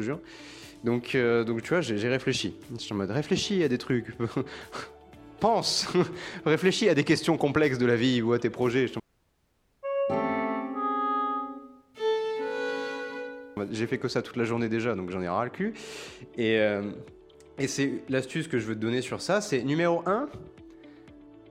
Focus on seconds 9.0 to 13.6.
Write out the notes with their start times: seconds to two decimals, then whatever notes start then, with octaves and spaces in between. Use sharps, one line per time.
9.83 C#5
10.10 A3 C4 C#4 G4
10.75 G#4
11.97 A4
12.40 C#4 B4